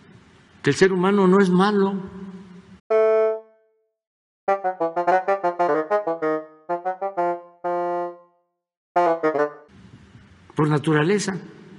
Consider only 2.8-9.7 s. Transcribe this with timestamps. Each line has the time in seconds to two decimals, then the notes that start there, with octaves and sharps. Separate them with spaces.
2.90 A3
4.48 G3
4.64 F#3
4.81 E3
4.96 F3
5.07 F3
5.12 F#3
5.28 G3
5.44 F3
5.59 F3
5.68 D3
5.75 D#3
5.91 G#3
6.07 E3
6.22 D#3
6.69 F3
6.85 F#3
7.02 G3
7.18 F3
7.64 F3
8.96 F3
9.07 E3
9.23 D#3
9.34 C#3
9.38 D3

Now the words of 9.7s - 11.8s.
por naturaleza,